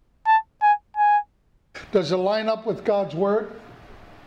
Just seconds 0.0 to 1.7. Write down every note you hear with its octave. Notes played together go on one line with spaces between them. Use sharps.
A5
G#5
G#5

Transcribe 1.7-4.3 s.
Does it line up with God's Word?